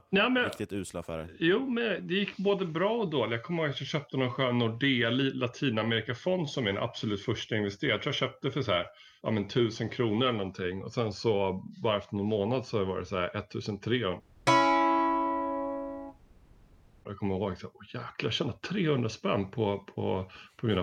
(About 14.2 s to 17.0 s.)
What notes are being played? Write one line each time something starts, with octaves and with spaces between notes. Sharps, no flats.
C#4 E4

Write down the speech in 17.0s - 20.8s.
Jag kommer ihåg så här, åh jäklar, jag tjänade 300 spänn på, på, på mina